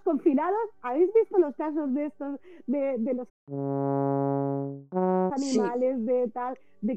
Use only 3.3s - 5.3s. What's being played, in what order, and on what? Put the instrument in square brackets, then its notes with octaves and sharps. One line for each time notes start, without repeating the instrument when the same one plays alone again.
[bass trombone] C#3
F#3